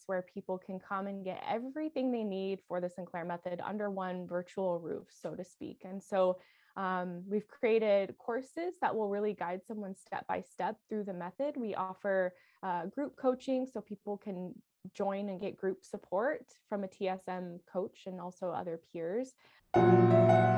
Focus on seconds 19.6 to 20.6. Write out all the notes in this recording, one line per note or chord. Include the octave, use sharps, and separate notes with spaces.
A#1 A#2 F#3 F#5
E5
F#5